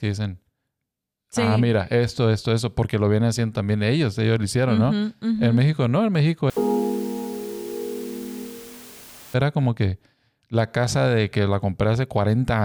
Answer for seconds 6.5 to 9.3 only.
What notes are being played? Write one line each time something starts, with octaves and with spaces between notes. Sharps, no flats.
G#3 B3 F4 G#4 A#4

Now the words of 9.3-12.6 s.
era como que, la casa de que la compré hace 40